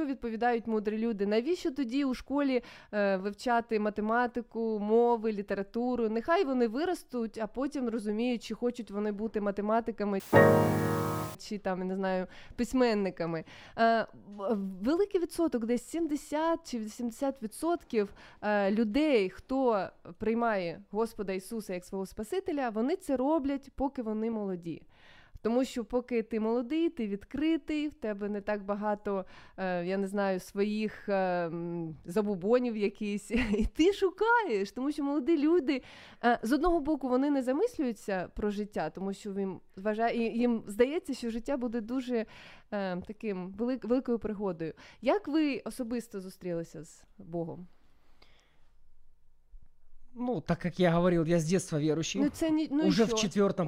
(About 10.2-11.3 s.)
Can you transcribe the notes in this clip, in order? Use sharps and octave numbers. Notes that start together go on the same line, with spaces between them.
D#1 G#2 D#3 A#3 C#5 A#6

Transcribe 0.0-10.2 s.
відповідають мудрі люди? Навіщо тоді у школі вивчати математику, мови, літературу? Нехай вони виростуть, а потім розуміють, чи хочуть вони бути математиками,